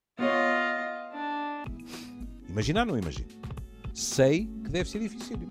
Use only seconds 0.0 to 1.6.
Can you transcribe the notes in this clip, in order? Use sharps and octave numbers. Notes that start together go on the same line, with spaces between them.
B3 F4 C#5 D#5
D4